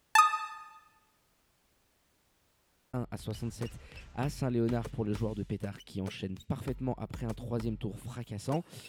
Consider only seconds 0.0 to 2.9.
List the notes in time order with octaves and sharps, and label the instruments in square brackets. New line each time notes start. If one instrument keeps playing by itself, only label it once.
[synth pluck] A5 D#6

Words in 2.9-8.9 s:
à 67 à Saint-Léonard pour le joueur de Pétard qui enchaîne parfaitement après un troisième tour fracassant.